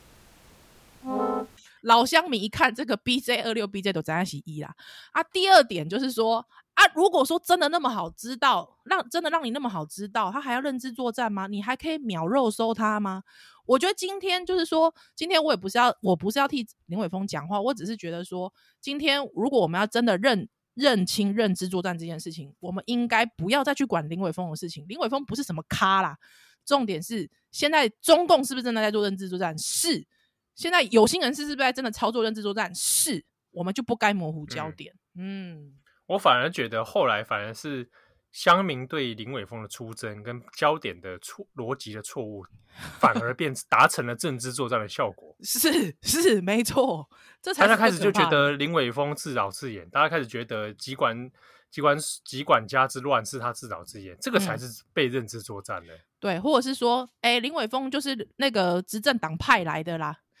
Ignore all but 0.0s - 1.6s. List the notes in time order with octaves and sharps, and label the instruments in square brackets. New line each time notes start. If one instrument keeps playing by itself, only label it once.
[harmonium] C4
G#3
B3
A4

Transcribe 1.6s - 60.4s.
老乡民一看这个 BJ 二六 BJ 都在那洗衣啦 啊。第二点就是说啊，如果说真的那么好知道，让真的让你那么好知道，他还要认知作战吗？你还可以秒肉收他吗？我觉得今天就是说，今天我也不是要，我不是要替林伟峰讲话，我只是觉得说，今天如果我们要真的认认清认知作战这件事情，我们应该不要再去管林伟峰的事情。林伟峰不是什么咖啦。重点是，现在中共是不是真的在做认知作战？是。现在有心人士是不是在真的操作认知作战？是。我们就不该模糊焦点。嗯，嗯，我反而觉得后来反而是乡民对林伟峰的出征跟焦点的错逻辑的错误，反而变达成了政治作战的效果。是是没错，这才大家开始就觉得林伟峰自导自演，大家开始觉得机关。疾管家之乱是他自导自演，这个才是被认知作战的。嗯、对，或者是说，哎、欸，林伟峰就是那个执政党派来的啦，